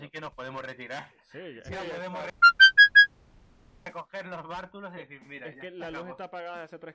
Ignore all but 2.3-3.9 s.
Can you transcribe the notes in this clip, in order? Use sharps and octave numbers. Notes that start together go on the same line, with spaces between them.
F6
G6
G#6
G#6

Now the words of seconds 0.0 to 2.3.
sí que nos podemos retirar. Sí, ya- Ya Sí, podemos está.